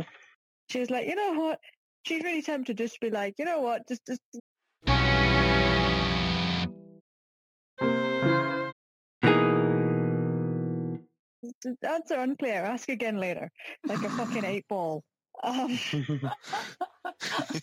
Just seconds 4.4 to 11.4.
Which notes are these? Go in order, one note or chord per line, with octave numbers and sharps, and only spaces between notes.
B1 F2 E3 G3 B3 C#4
C3 A#3 C5
C#3 E3
B2 E3 A#3 D#4 G#4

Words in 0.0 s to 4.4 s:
Mhm. She was like, you know what? She's really tempted just to be like, you know what? Just, just,